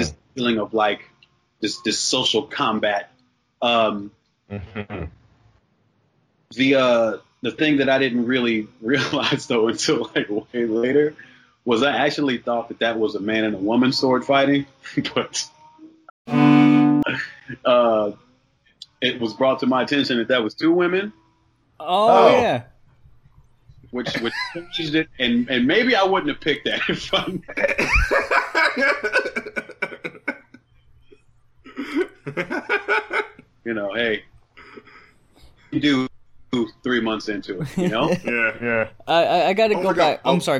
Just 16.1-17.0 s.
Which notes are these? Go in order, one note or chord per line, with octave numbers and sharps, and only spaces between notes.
D3 B3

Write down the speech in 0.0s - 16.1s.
this feeling of like this this social combat. Um, Mhm. the uh the thing that I didn't really realize though until like way later was I actually thought that that was a man and a woman sword fighting, but